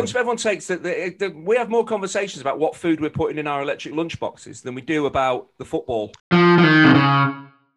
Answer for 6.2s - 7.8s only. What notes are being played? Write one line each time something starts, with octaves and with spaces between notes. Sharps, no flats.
F3
F3
D#3
C3
C#3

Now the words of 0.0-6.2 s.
lunch. Everyone takes the, the, the, We have more conversations about what food we're putting in our electric lunch boxes than we do about the football.